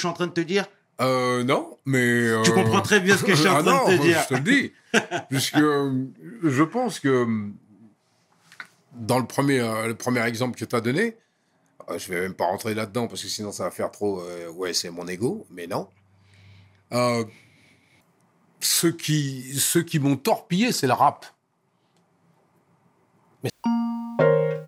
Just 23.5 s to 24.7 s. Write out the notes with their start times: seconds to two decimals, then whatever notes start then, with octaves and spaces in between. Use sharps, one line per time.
23.64 A#3 A#5
24.19 D#3 A#4 C5 C#5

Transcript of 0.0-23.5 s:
suis en train de te dire? Euh, non, mais. Tu euh, comprends très bien ce que je suis en ah train non, de te dire. Je te le dis. Puisque euh, je pense que dans le premier, le premier exemple que tu as donné, je vais même pas rentrer là-dedans parce que sinon ça va faire trop. euh, ouais, c'est mon ego, mais non. Euh, ceux qui, ceux qui m'ont torpillé, c'est le rap. Mais